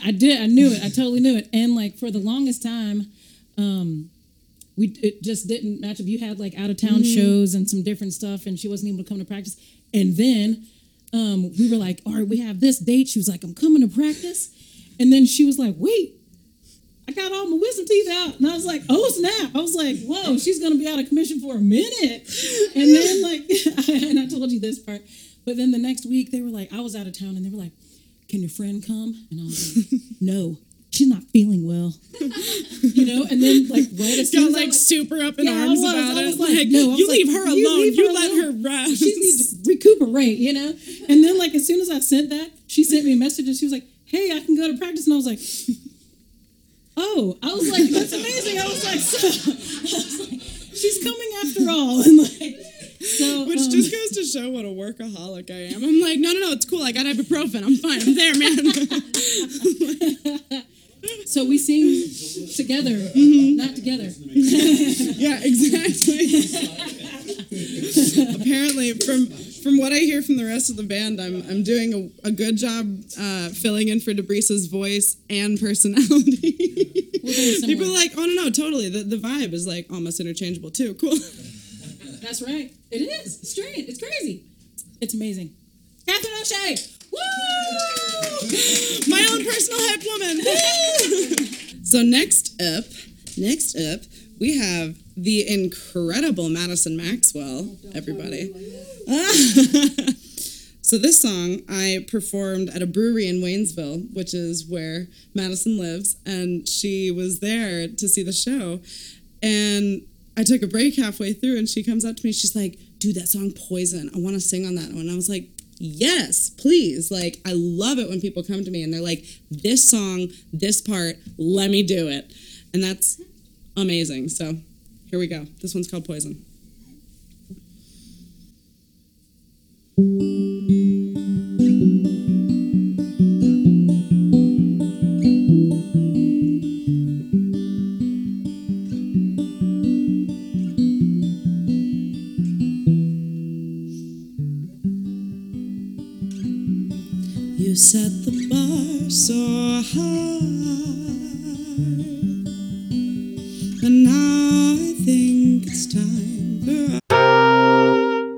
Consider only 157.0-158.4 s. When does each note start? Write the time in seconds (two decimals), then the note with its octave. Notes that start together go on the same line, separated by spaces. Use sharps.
157.10 C3 A#4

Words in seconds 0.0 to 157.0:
I did. I knew it. I totally knew it. And like for the longest time, um, we it just didn't match up. You had like out of town shows and some different stuff, and she wasn't able to come to practice. And then um, we were like, all right, we have this date. She was like, I'm coming to practice. And then she was like, wait, I got all my wisdom teeth out. And I was like, oh snap. I was like, whoa, she's gonna be out of commission for a minute. And then like and I told you this part. But then the next week they were like, I was out of town and they were like, Can your friend come? And I was like, No, she's not feeling well. you know, and then like right as soon Got as I like super up in Yeah, arms was, about I it. was like, no, you like, leave her alone. you leave her let alone. her rest. she needs to recuperate, you know? And then like as soon as I sent that, she sent me a message and she was like, Hey, I can go to practice. And I was like, Oh, I was like, that's amazing. I was like, so, I was like she's coming after all. And like so Which um, just goes to show what a workaholic I am. I'm like, no, no, no, it's cool. I got ibuprofen. I'm fine. I'm there, man. So we sing together, not together. yeah, exactly. Apparently, from from what I hear from the rest of the band, I'm I'm doing a, a good job uh, filling in for Debrissa's voice and personality. We're very similar. People are like, oh no, no, totally. The the vibe is like almost interchangeable too. Cool. That's right. It is. It's strange. It's crazy. It's amazing. Kathryn O'Shea. Woo! My own personal hype woman. So next up, next up, we have the incredible Madison Maxwell. Everybody. so this song I performed at a brewery in Waynesville, which is where Madison lives, and she was there to see the show. And I took a break halfway through, and she comes up to me. She's like, "Dude, that song Poison. I want to sing on that one." I was like, "Yes, please!" Like, I love it when people come to me and they're like, "This song, this part, let me do it," and that's amazing. So here we go. This one's called Poison. You set the bar so high, and now I think it's time for